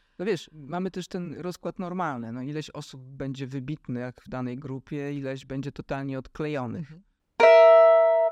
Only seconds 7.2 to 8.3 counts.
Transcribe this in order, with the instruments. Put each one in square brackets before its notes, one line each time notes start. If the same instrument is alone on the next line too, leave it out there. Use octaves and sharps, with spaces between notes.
[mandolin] A#4 E5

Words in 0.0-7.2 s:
No wiesz, mamy też ten rozkład normalny. No ileś osób będzie wybitnych w danej grupie, ileś będzie totalnie odklejonych.